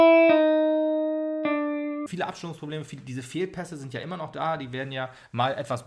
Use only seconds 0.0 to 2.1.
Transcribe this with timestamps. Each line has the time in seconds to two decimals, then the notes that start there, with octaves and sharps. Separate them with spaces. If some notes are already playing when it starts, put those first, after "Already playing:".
Already playing: E4
0.29 D#4
1.45 D4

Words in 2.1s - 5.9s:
Viele Abstimmungsprobleme, viele, diese Fehlpässe sind ja immer noch da, die werden ja mal etwas